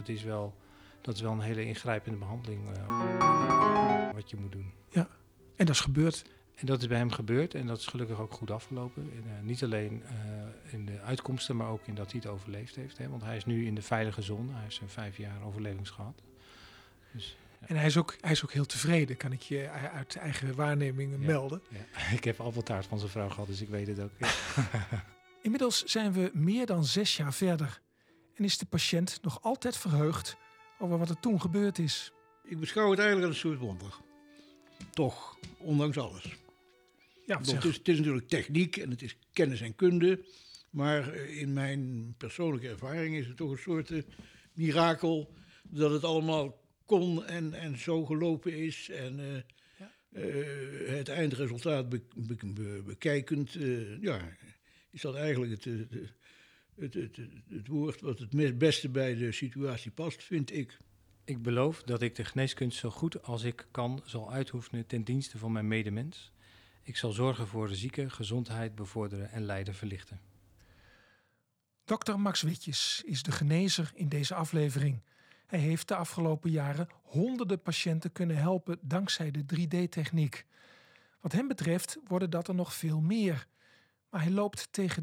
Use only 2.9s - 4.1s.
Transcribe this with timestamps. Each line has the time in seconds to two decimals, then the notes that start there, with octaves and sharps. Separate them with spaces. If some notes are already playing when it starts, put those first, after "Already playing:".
Already playing: A#2 C#6
3.00 F#3
3.21 D#3 C#6
3.41 C3
3.50 C#6
3.61 G#3 C6
3.75 G#5
3.82 C3
3.89 F#5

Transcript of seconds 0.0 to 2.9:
dat is wel, dat is wel een hele ingrijpende behandeling eh,